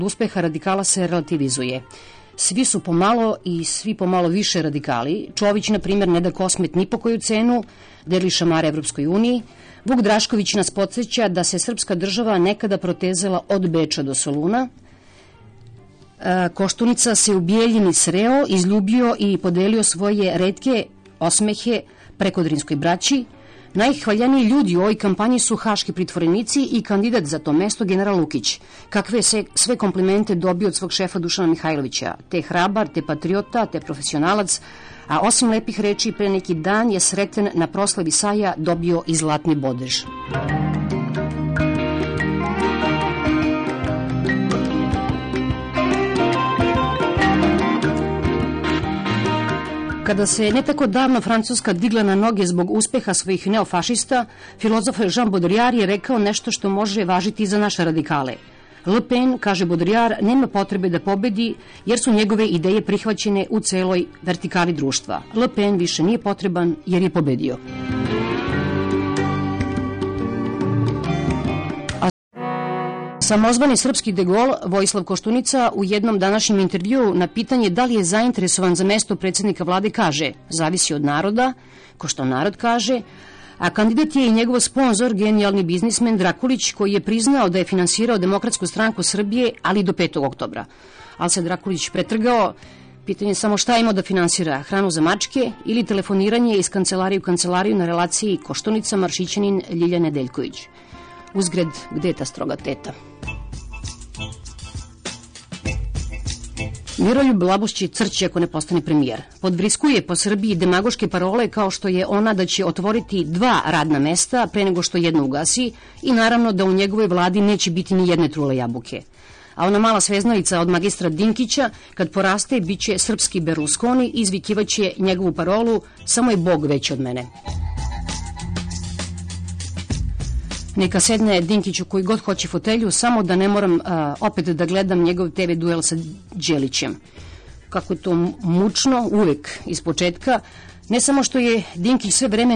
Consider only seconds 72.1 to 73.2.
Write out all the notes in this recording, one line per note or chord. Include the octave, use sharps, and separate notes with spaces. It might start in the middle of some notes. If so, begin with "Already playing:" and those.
D#3 F#3 B3 F#4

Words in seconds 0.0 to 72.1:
uspeha radikala se relativizuje. Svi su pomalo i svi pomalo više radikali. Čović, na primjer, ne da kosmet ni po koju cenu, deli šamare Evropskoj uniji. Vuk Drašković nas podsjeća da se srpska država nekada protezala od Beča do Soluna. E, Koštunica se u Bijeljini sreo, izljubio i podelio svoje redke osmehe prekodrinskoj braći. Najhvaljaniji ljudi u ovoj kampanji su haški pritvorenici i kandidat za to mesto general Lukić. Kakve je sve, sve komplimente dobio od svog šefa Dušana Mihajlovića. Te hrabar, te patriota, te profesionalac, a osim lepih reči pre neki dan je sreten na proslavi Saja dobio i zlatni bodež. Kada se ne tako davno Francuska digla na noge zbog uspeha svojih neofašista, filozof Jean Baudrillard je rekao nešto što može važiti za naše radikale. Le Pen, kaže Baudrillard, nema potrebe da pobedi jer su njegove ideje prihvaćene u celoj vertikali društva. Le Pen više nije potreban jer je pobedio. A